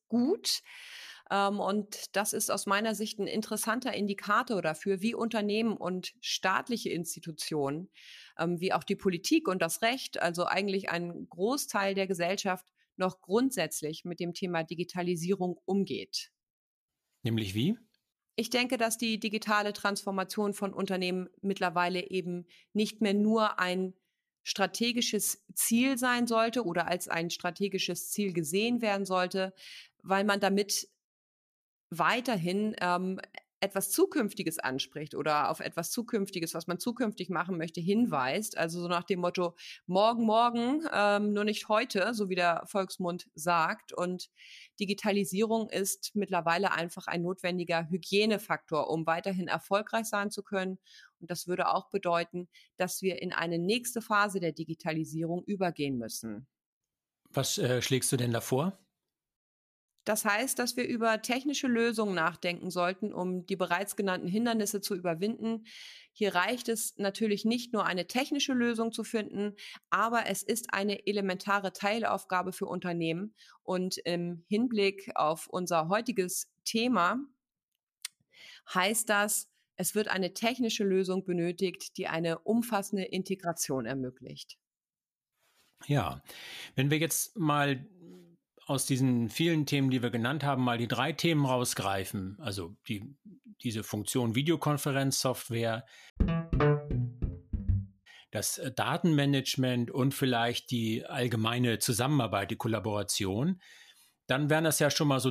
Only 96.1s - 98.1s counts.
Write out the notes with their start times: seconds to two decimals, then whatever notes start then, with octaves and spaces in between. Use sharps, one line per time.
96.20 F3
96.28 E3
96.53 C3
96.60 D3
96.91 B2
97.22 F2
97.53 G2
97.68 G2